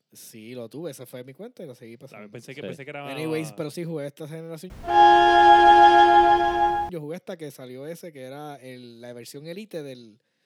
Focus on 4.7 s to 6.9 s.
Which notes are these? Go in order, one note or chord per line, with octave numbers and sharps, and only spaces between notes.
F4 G#5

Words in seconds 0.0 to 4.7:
Sí, lo tuve, esa fue mi cuenta y lo seguí pasando. Pensé que, pensé que era. Anyways, pero sí jugué esta generación.